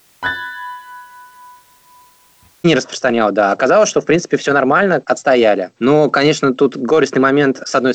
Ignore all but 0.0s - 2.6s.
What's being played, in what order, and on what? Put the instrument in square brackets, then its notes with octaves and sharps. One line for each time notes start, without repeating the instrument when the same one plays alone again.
[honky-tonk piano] B5 F#6 G#6 A6